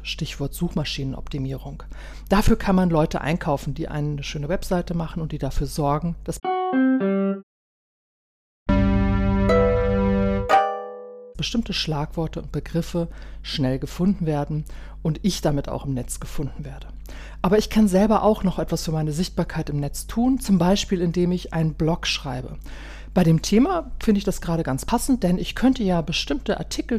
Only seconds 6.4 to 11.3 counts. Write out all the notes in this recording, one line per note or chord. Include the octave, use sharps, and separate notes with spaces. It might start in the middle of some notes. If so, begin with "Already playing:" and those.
F#4
C4
G3
D1 G#1 G3 C#4
B4 E5
G#3 D5 G5